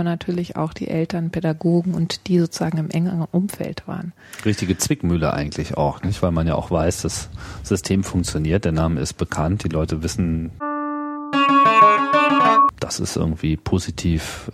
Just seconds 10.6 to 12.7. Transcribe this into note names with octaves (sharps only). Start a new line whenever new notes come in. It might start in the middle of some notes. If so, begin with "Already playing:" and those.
Already playing: D4
C#4
C#4
A3
G#3
C#4
D4
C#4
B3
A3